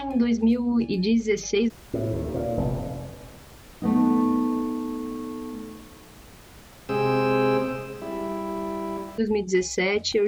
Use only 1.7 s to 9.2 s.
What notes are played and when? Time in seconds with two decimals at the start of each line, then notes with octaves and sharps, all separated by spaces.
1.93 A2
2.13 D#2
2.34 A#2
2.57 F1
3.82 A3 B3 D#4
6.89 C3 G#3 C4 G#4 G5 E6
8.02 G3 E4